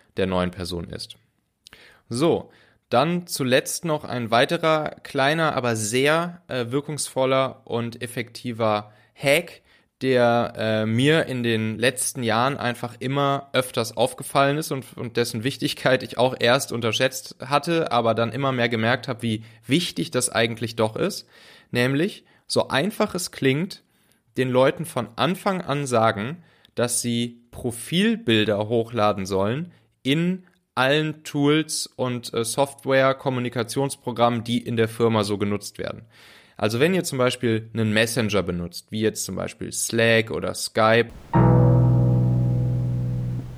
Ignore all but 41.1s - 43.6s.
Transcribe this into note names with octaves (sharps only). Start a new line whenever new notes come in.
B1 E3 A#5